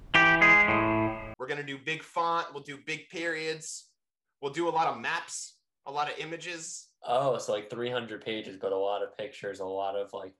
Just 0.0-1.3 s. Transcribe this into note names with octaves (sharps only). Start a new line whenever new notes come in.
E3 G4
G#3 G#4
A2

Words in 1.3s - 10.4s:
We're going to do big font. We'll do big periods. We'll do a lot of maps, a lot of images. Oh, so like three hundred pages, but a lot of pictures, a lot of like